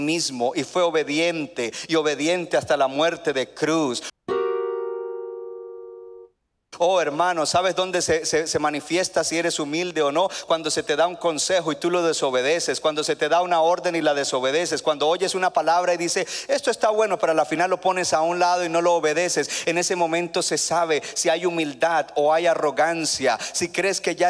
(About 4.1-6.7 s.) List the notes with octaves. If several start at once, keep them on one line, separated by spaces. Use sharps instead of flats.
F#4 G4 A#4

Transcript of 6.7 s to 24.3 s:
Oh hermano, ¿sabes dónde se, se se manifiesta si eres humilde o no, cuando se te da un consejo y tú lo desobedeces, cuando se te da una orden y la desobedeces, cuando oyes una palabra y dice, esto está bueno, pero al final lo pones a un lado y no lo obedeces. En ese momento se sabe si hay humildad o hay arrogancia, si crees que ya